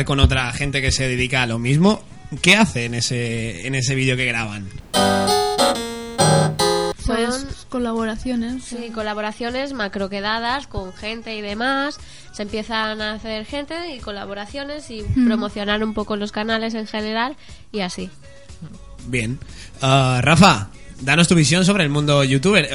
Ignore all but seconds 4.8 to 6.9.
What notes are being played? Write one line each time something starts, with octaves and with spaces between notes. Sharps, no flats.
G2 G3 B3 D#4 B4 D#5
G#4 F#5 A5
A#3 B3 C#4 D4 E4 A#4
A#3
F#2 A2 D#3 G3 G#5 D6
F3 G#4 A5 B5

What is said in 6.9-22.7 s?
Pues Son- colaboraciones. Sí, colaboraciones macro quedadas con gente y demás. Se empiezan a hacer gente y colaboraciones y promocionar un poco los canales en general y así. Bien. Ah, Rafa, danos tu visión sobre el mundo youtuber.